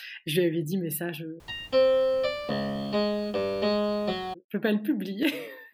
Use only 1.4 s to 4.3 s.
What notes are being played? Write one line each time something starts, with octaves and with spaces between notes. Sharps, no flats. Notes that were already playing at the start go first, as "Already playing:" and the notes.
A#5
C4
D5
C#2
G#3
G2
G#3
F#3